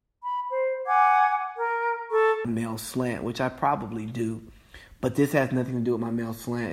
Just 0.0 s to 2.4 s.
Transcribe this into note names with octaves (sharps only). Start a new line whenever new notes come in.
B5
C5
F#5 G#5 D6 G#6
A#4
A4 C#6